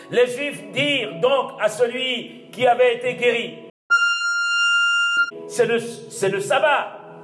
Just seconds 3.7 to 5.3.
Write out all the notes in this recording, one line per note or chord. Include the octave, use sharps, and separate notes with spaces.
F6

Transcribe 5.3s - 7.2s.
c'est le, le sabbat.